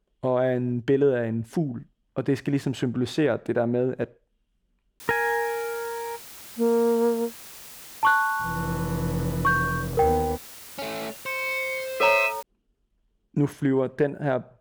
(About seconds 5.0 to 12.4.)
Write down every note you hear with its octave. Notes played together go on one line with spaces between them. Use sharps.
A#4 G#5
A#3
A5 C#6 F#6
F1 E3
C#6 G6
D#2 B3 A#4 G5
A3 C#4
C5 C#7
A4 C#5 E5 A#5 D#7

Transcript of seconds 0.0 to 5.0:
og er en billede af en fugl. Og det skal ligesom symbolisere det der med, at